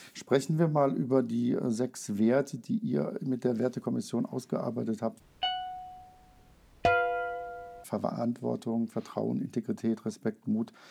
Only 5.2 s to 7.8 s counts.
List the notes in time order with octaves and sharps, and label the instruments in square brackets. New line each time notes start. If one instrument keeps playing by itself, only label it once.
[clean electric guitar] F#5
[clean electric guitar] B4 [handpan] F5